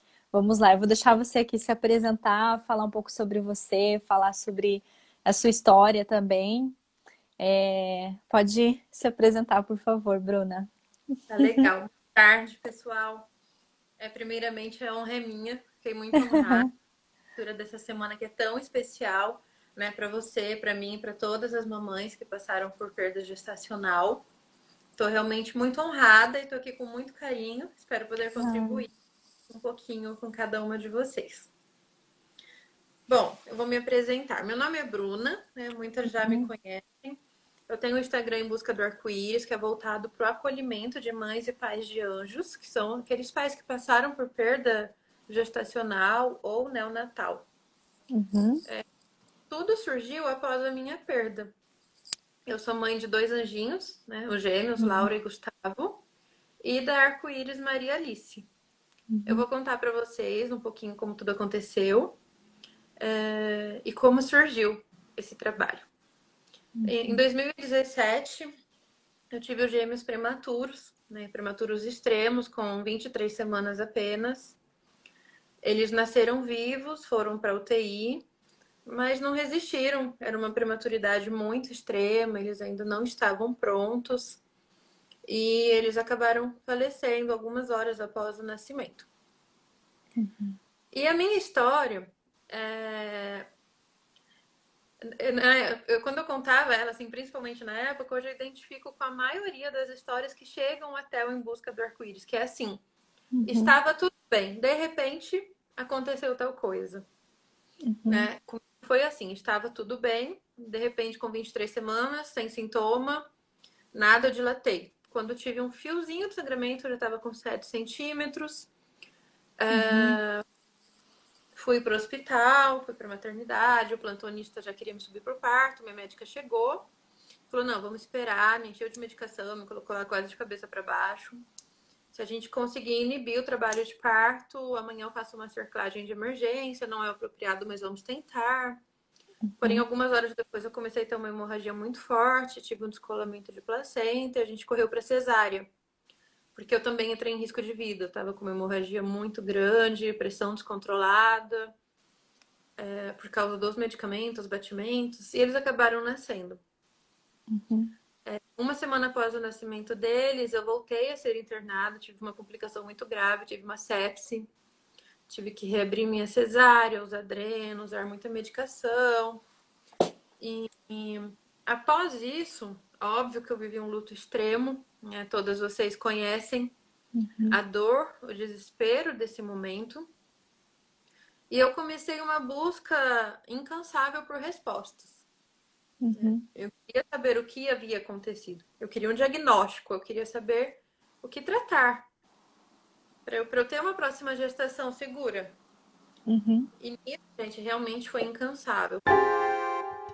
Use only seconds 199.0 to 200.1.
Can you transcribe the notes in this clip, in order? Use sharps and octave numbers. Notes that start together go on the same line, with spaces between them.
F4 G4 G#4 C5 G5 G#5 A6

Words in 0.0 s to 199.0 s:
vamos lá, eu vou deixar você aqui se apresentar, falar um pouco sobre você, falar sobre a sua história também. É, pode se apresentar, por favor, Bruna. Tá legal. Boa tarde, pessoal. É, primeiramente, a honra é minha. Fiquei muito honrada dessa semana que é tão especial né, para você, para mim, para todas as mamães que passaram por perda gestacional. Estou realmente muito honrada e estou aqui com muito carinho. Espero poder contribuir ah. um pouquinho com cada uma de vocês. Bom, eu vou me apresentar. Meu nome é Bruna, né? muitas já uhum. me conhecem. Eu tenho o Instagram em busca do arco-íris, que é voltado para o acolhimento de mães e pais de anjos, que são aqueles pais que passaram por perda gestacional ou neonatal. Uhum. É, tudo surgiu após a minha perda. Eu sou mãe de dois anjinhos, né? Os gêmeos, uhum. Laura e Gustavo, e da arco-íris Maria Alice. Uhum. Eu vou contar para vocês um pouquinho como tudo aconteceu é, e como surgiu esse trabalho. Uhum. Em 2017, eu tive os gêmeos prematuros, né? Prematuros extremos, com 23 semanas apenas. Eles nasceram vivos, foram para UTI mas não resistiram. Era uma prematuridade muito extrema, eles ainda não estavam prontos e eles acabaram falecendo algumas horas após o nascimento. Uhum. E a minha história, é... eu, quando eu contava ela, assim, principalmente na época, hoje eu identifico com a maioria das histórias que chegam até o Em Busca do Arco-Íris, que é assim, uhum. estava tudo bem, de repente aconteceu tal coisa. Uhum. Né? Foi assim, estava tudo bem, de repente com 23 semanas, sem sintoma, nada eu dilatei. Quando tive um fiozinho de sangramento, eu já estava com 7 centímetros. Uhum. Uh, fui para o hospital, fui para a maternidade, o plantonista já queria me subir para o parto, minha médica chegou, falou, não, vamos esperar, me encheu de medicação, me colocou lá quase de cabeça para baixo. Se a gente conseguir inibir o trabalho de parto, amanhã eu faço uma cerclagem de emergência, não é apropriado, mas vamos tentar. Porém, uhum. algumas horas depois eu comecei a ter uma hemorragia muito forte, tive um descolamento de placenta, e a gente correu para cesárea. porque eu também entrei em risco de vida. Eu tava com uma hemorragia muito grande, pressão descontrolada, é, por causa dos medicamentos, batimentos, e eles acabaram nascendo. Uhum. Uma semana após o nascimento deles, eu voltei a ser internada, tive uma complicação muito grave, tive uma sepse, tive que reabrir minha cesárea, usar dreno, usar muita medicação. E, e após isso, óbvio que eu vivi um luto extremo, né? todas vocês conhecem uhum. a dor, o desespero desse momento. E eu comecei uma busca incansável por respostas. Uhum. Eu queria saber o que havia acontecido. Eu queria um diagnóstico, eu queria saber o que tratar. Para eu, eu ter uma próxima gestação segura. Uhum. E nisso, gente, realmente foi incansável.